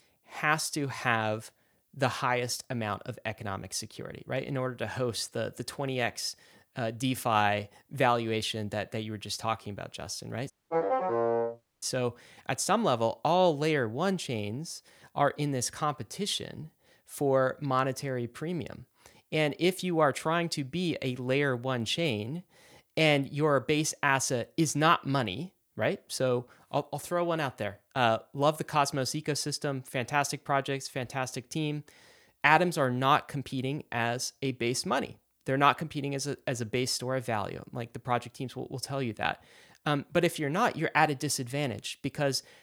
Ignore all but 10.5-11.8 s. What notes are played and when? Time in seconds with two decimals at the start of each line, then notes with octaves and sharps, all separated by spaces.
10.71 E3
10.81 G2
10.90 C4
10.99 F#3
11.09 A#2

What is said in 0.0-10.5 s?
has to have the highest amount of economic security, right? In order to host the the 20x uh, DeFi valuation that that you were just talking about, Justin, right?